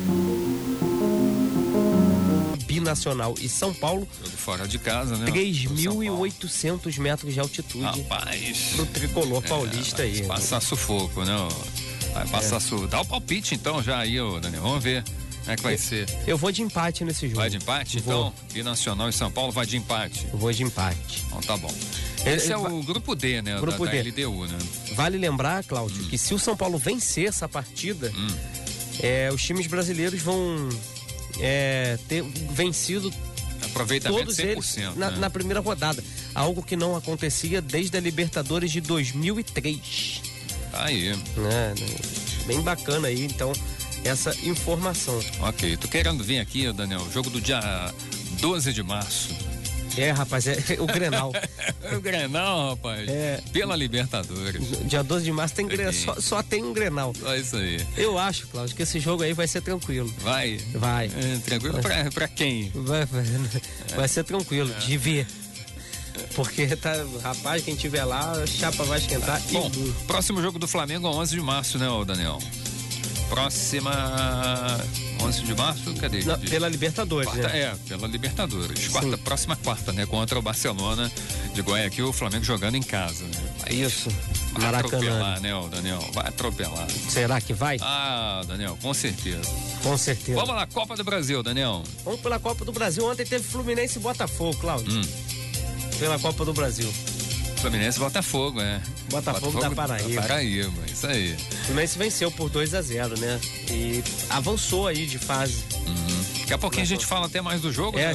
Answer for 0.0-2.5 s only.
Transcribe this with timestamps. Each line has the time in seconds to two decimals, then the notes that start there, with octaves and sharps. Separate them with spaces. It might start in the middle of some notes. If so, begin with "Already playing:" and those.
Already playing: F#2
0.09 F3
0.27 A#3
0.45 C3
0.64 C4
0.82 F3
1.01 G#3
1.18 C3
1.37 C4
1.56 F3
1.74 G#3
1.92 F#2
2.10 F#2
2.28 D#3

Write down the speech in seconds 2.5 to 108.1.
Binacional e São Paulo, Jogo fora de casa, né? Pro São Paulo. 3.800 metros de altitude. Rapaz. Pro tricolor É, paulista aí. né? Passar sufoco, né? Vai É. passar sufoco. Dá o palpite então já aí, ô, Daniel. Vamos ver é que vai ser. Eu vou de empate nesse jogo. Vai de empate? Vou. Então, Binacional e São Paulo vai de empate. Eu vou de empate. Então tá bom. Esse é o grupo D, né? Grupo da, D. da LDU, né? Vale lembrar, Cláudio, que se o São Paulo vencer essa partida, Hum. é, os times brasileiros vão é, ter vencido Aproveitamento todos 100%. eles na, né? na primeira rodada. Algo que não acontecia desde a Libertadores de 2003. Tá aí. Né? Bem bacana aí, então, essa informação. Ok. Tô querendo vir aqui, Daniel. Jogo do dia 12 de março. É, rapaz, é o Grenal. o Grenal, rapaz. É. Pela Libertadores. Dia 12 de março tem Sim. só, só tem um Grenal. Só isso aí. Eu acho, Cláudio, que esse jogo aí vai ser tranquilo. Vai. Vai. É, tranquilo pra, pra quem? Vai, vai, vai ser tranquilo, É. de ver. Porque tá, rapaz, quem tiver lá, a chapa vai esquentar. e Bom, muito. próximo jogo do Flamengo é 11 de março, né, Daniel? Próxima 11 de março, cadê? Não, pela Libertadores, Quarta, né? é, pela Libertadores. Quarta, próxima quarta, né? Contra o Barcelona de Guayaquil, o Flamengo jogando em casa, né? Isso. Vai Maracanã. atropelar, né, ô, Daniel? Vai atropelar. Será que vai? Ah, Daniel, com certeza. Com certeza. Vamos lá, Copa do Brasil, Daniel. Vamos pela Copa do Brasil. Ontem teve Fluminense e Botafogo, Cláudio. Hum. Pela Copa do Brasil. Fluminense e Botafogo, é. Botafogo da Paraíba. Paraíba, isso aí. O Fluminense venceu por 2 a 0 né? E avançou aí de fase. Uhum. Daqui a pouquinho a gente fala até mais do jogo, É, né?